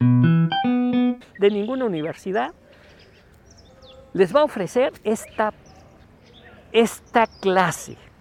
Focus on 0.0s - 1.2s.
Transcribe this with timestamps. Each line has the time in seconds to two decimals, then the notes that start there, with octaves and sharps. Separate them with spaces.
0.01 B2
0.24 E3
0.52 G5
0.64 B3
0.93 B3